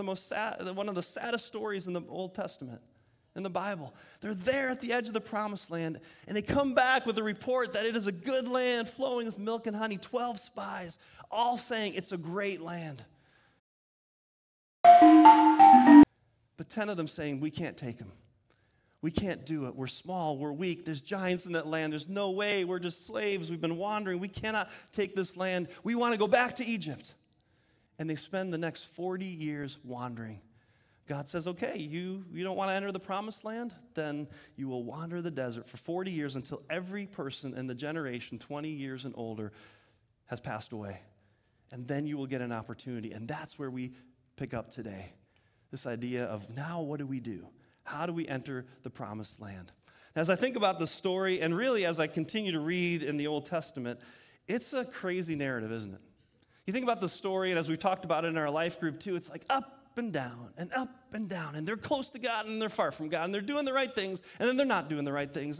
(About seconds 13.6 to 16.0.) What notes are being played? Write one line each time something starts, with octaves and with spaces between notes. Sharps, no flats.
F5
D#4
A5
G5
B3
D4